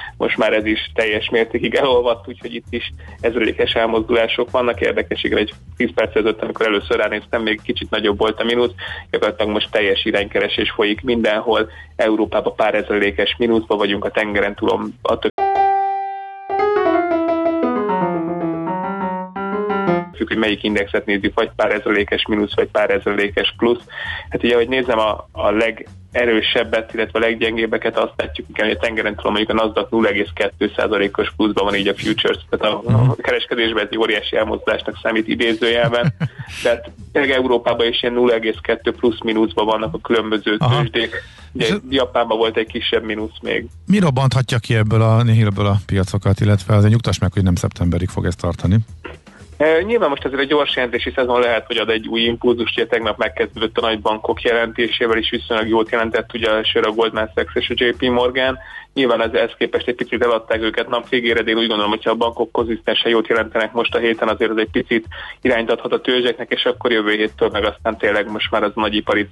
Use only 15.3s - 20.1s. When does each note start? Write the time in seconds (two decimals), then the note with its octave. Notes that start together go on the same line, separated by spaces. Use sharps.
15.38 G4
15.55 G4
16.50 G4
16.59 G#4
16.76 F#4
16.85 E4
16.93 F4
17.11 E4
17.28 E4
17.45 E4
17.63 B3
17.75 G#3
17.89 F#3
18.01 F3
18.14 E3
18.27 F3
18.41 E3
18.53 E3
18.67 F#3
18.83 G3
19.01 F#3
19.36 G3
19.52 G#3
19.69 G3
19.87 F3